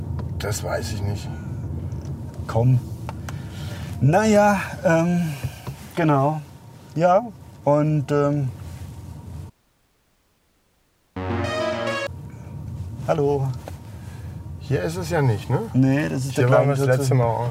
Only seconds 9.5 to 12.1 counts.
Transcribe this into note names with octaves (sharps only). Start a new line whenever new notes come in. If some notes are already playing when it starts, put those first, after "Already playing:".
F#2
A#2
D#5
E4
A#2
C#5